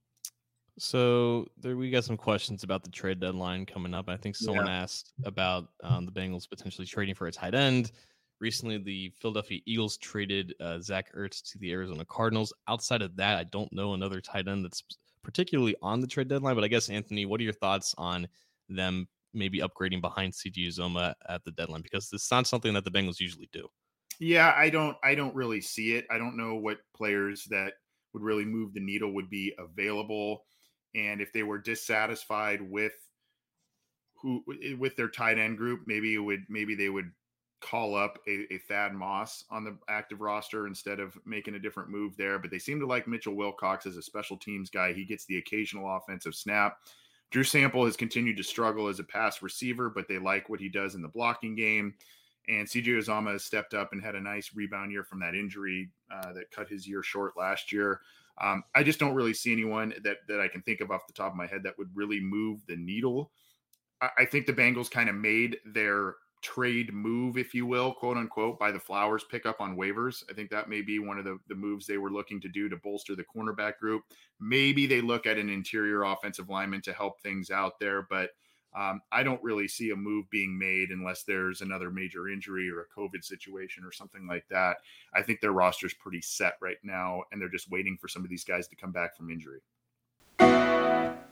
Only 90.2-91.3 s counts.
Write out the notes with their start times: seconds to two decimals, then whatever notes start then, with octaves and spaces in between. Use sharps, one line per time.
90.39 A1 B3 E4 F#4 C7